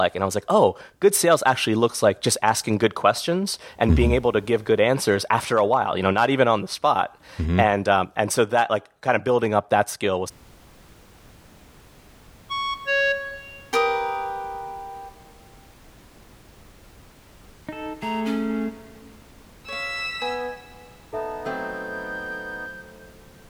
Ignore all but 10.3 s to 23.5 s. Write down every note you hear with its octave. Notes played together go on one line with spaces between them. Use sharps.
C#6
C#5
G4 A#4 B4 D#6
D#4 A4
A3 G#4 A#5
C#4
C#5 F5 E6 B6
B3 D#5 G#5
B3 D#4 A4 E5 A5
F#3 A3 C4 G6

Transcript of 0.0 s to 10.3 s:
like and i was like oh good sales actually looks like just asking good questions and being able to give good answers after a while you know not even on the spot and um, and so that like kind of building up that skill was